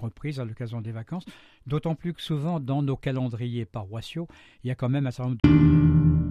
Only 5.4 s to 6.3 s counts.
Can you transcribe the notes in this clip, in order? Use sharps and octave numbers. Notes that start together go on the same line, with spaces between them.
E1 D#2 D4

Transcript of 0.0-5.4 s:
reprises à l'occasion des vacances. D'autant plus que souvent dans nos calendriers paroissiaux, il y a quand même un certain nombre